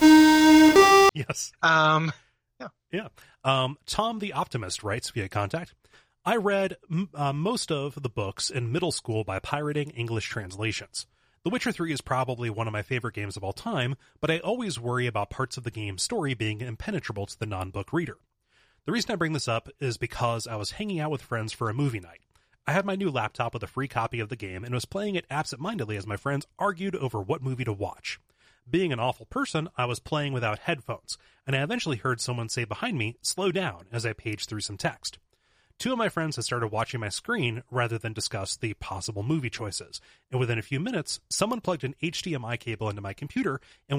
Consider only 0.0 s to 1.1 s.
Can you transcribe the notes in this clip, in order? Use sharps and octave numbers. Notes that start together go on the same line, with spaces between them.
D#4
G4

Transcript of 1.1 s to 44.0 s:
yes. Um, yeah. Yeah. Um, Tom the Optimist writes via contact. I read uh, most of the books in middle school by pirating English translations. The Witcher 3 is probably one of my favorite games of all time, but I always worry about parts of the game's story being impenetrable to the non book reader. The reason I bring this up is because I was hanging out with friends for a movie night. I had my new laptop with a free copy of the game and was playing it absent-mindedly as my friends argued over what movie to watch. Being an awful person, I was playing without headphones, and I eventually heard someone say behind me, slow down, as I paged through some text. Two of my friends had started watching my screen rather than discuss the possible movie choices, and within a few minutes, someone plugged an HDMI cable into my computer, and